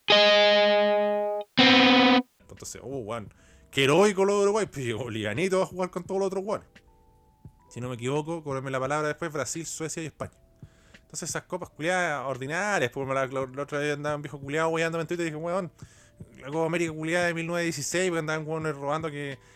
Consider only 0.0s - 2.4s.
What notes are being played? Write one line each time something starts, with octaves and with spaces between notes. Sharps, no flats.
G#4 D#5
B3 C4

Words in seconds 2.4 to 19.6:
pues, Entonces, oh, weón. Qué heroico lo de Uruguay, pues llegó Bolivianito a jugar con todos los otros weones. Si no me equivoco, cóbrame la palabra después, Brasil, Suecia y España. Entonces esas copas culiadas ordinarias, pues la, la, la otra vez andaba un viejo culiado weyándome en Twitter y dije, weón, la Copa América culiada de 1916, porque andaban robando que,